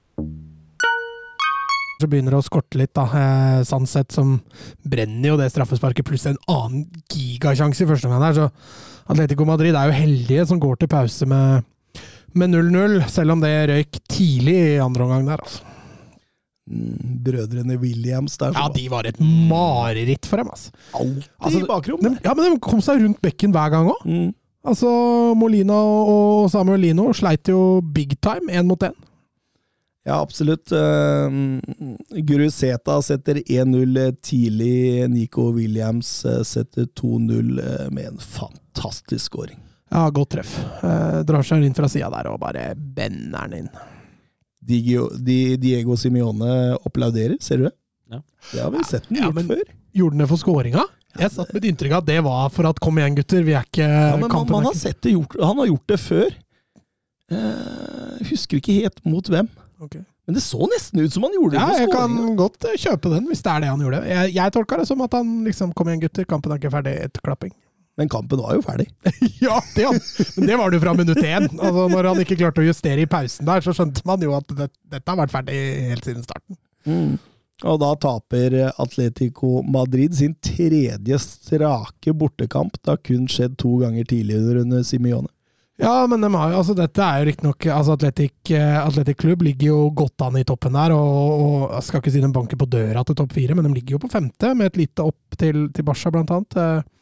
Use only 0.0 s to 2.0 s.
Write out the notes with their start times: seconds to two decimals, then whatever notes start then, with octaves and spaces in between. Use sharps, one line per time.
0.18 D#2
0.80 A#4 F#6
1.40 C#6 D#6 G6
1.69 C#6 C#7